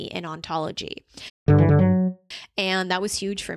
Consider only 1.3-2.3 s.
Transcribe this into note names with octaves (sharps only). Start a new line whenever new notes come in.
G2 D3
E3
D3
F#3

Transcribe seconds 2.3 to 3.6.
And that was huge for